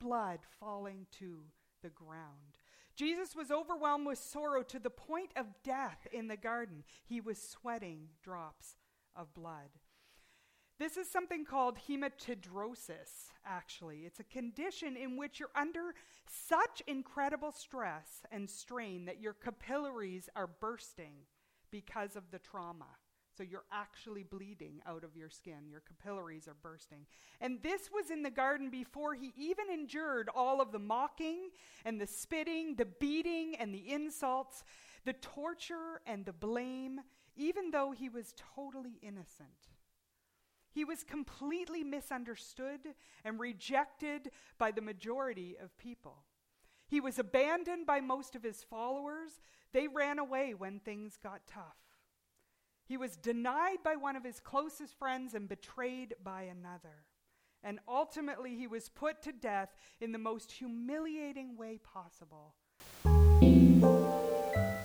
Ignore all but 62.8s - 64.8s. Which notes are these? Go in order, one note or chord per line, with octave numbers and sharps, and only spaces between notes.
D#2 G#4 G#5
F3 G3 B3 C4 E4
A4 A#4 C5 D5 G5
G2 E5 B6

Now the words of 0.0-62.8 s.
blood falling to the ground. Jesus was overwhelmed with sorrow to the point of death in the garden. He was sweating drops of blood. This is something called hematidrosis, actually. It's a condition in which you're under such incredible stress and strain that your capillaries are bursting because of the trauma. So you're actually bleeding out of your skin. Your capillaries are bursting. And this was in the garden before he even endured all of the mocking and the spitting, the beating and the insults, the torture and the blame, even though he was totally innocent. He was completely misunderstood and rejected by the majority of people. He was abandoned by most of his followers. They ran away when things got tough. He was denied by one of his closest friends and betrayed by another. And ultimately, he was put to death in the most humiliating way possible